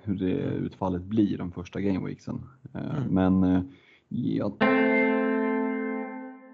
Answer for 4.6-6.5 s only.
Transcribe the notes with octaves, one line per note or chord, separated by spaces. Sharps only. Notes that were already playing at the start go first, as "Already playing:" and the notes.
A3 C4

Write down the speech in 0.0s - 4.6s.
hur det utfallet blir de första gameweeksen. Eh, Mm. Men eh, jag